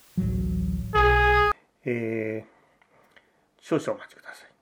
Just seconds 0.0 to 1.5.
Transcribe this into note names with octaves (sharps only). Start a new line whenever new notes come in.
D1 A1 F#3
B1 G#4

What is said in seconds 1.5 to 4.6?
えー、少々お待ちください。